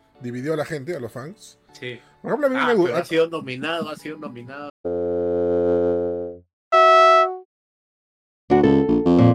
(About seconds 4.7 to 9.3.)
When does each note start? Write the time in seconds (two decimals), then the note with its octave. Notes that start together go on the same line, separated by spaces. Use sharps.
4.85 F2
6.73 F#4 E5
8.50 D2 D4 F#4
8.63 C#2 A4
8.88 A#1
9.05 F2
9.18 A#2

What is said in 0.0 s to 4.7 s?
dividió a la gente, a los fans. Sí. Por ejemplo, a mí Ah, me gustó. ha sido nominado, ha sido nominado.